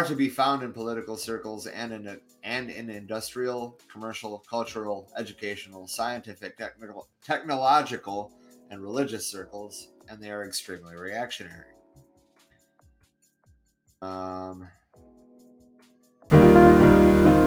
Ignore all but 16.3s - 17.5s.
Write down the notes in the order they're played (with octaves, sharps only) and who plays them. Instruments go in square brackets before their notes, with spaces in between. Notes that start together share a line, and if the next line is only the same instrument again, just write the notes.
[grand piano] D#2 D#3 G3 A#3
[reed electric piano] F4
F4
D#4
[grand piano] D#2 D#3 G3 A#3
[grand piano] D#3 C4 F4 [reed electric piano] D#4